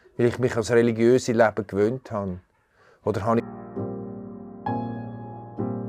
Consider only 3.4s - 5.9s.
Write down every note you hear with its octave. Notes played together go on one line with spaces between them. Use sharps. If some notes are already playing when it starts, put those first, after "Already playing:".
Already playing: A#1 A#2 G3
A#1 A#2 G3 C4
A#1 A#2 G3 C4 G#5
A#1 A#2 G3 C4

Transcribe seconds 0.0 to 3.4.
weil ich mich als religiöse Leben gewöhnt habe. Oder habe